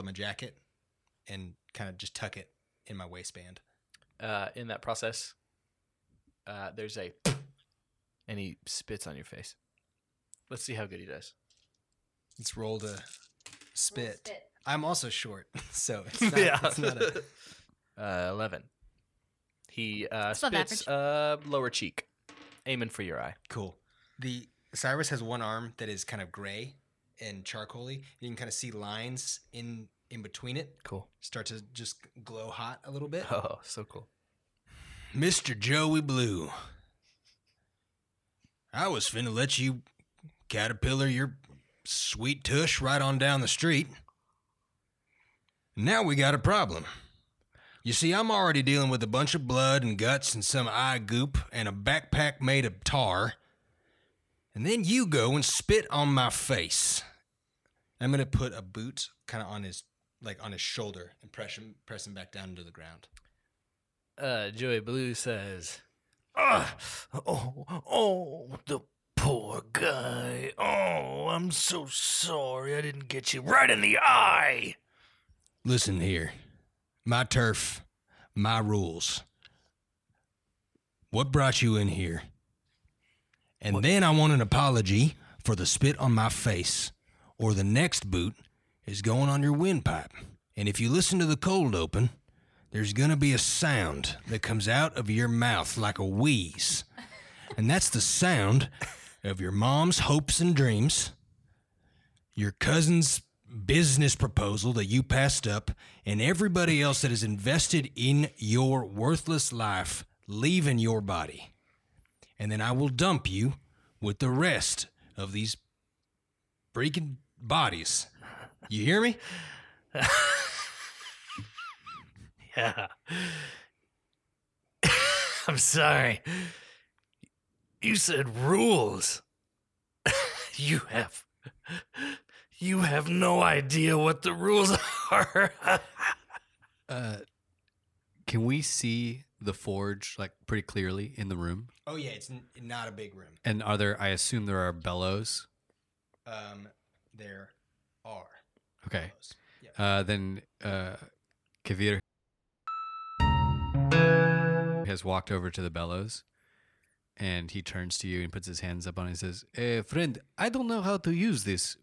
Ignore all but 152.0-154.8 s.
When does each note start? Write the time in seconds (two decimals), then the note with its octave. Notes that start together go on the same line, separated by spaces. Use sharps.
152.67 E6
153.20 E1 C#2 A#5
153.74 C#3
153.91 E3 B4 F#6 G#6